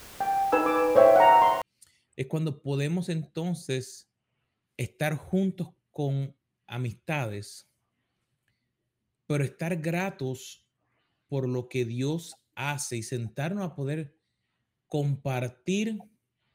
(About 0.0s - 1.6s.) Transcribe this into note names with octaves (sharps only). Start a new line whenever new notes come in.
G5
D#4 B4 G#5 E6
D6
C5 C#5 E5 G5
F#5 A#5
C6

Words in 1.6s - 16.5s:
es cuando podemos entonces estar juntos con amistades, pero estar gratos por lo que Dios hace y sentarnos a poder compartir